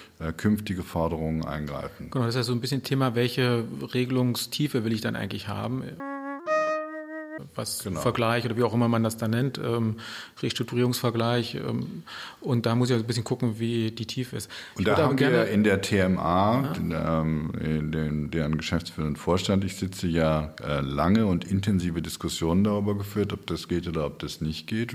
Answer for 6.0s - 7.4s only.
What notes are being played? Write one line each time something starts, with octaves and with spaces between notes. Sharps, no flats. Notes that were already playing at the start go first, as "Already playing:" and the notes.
Already playing: C#4
F4
D#4 D#5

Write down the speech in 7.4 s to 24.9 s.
was genau. Vergleich oder wie auch immer man das dann nennt, ähm, Restrukturierungsvergleich ähm, und da muss ich also ein bisschen gucken, wie die Tiefe ist. Ich und da haben wir in der TMA, ja. den, ähm, in den, deren geschäftsführenden Vorstand ich sitze, ja äh, lange und intensive Diskussionen darüber geführt, ob das geht oder ob das nicht geht.